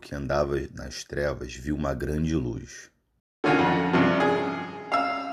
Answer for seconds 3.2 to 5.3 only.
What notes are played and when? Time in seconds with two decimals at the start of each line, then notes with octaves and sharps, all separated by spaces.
3.44 D3 D#3 C#4 F4 F#4 G#5
3.59 F2 F#5
3.93 G2 C3 F3
4.20 G#4
4.92 F5 E6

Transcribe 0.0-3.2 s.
que andava nas trevas viu uma grande luz.